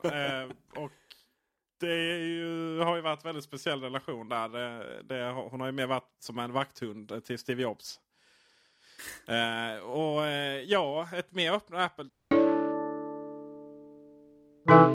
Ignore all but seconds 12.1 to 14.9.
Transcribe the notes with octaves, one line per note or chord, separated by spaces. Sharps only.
D4 E4 A4 C#5
C3 E3 D#4 A4 E5